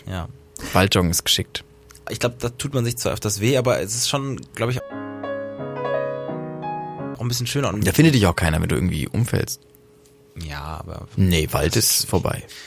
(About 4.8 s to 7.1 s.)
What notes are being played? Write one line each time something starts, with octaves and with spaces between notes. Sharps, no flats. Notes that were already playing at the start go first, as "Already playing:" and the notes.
Already playing: C#5
G#2 G#3 C#4
C#5
C#3 B3 D#4
B4
C#5
D#5
D#3 F#3 B3 D#4
G#5
C#3 G#3 C#4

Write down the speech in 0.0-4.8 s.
Ja. Waldjoggen ist geschickt. Ich glaube, da tut man sich zwar öfters weh, aber es ist schon, glaube ich,